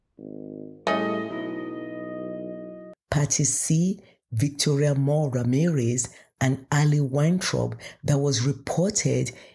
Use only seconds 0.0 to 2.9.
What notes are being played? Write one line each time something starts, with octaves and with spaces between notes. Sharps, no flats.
G#1
A2 G3 A3 C#4 G4 G#4 D#5
B1 F#3 E4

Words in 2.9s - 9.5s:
Patty C., Victoria Moore Ramirez, and Ali Weintraub that was reported